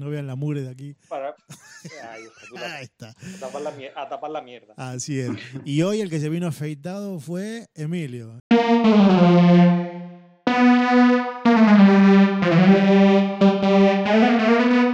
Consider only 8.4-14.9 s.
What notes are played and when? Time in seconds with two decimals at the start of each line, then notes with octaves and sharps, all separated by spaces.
8.51 A#3
8.84 A3
8.92 G#3
9.00 G3
9.09 F#3
9.17 F3
10.47 B3
11.45 A#3
11.56 A3
11.67 G#3
11.78 G3
12.42 F3
12.51 E3
12.58 F#3
12.67 G3
13.41 G3
13.62 G3
14.05 G#3
14.14 A3
14.22 B3
14.29 A#3
14.39 A3
14.48 A#3
14.59 B3
14.70 B3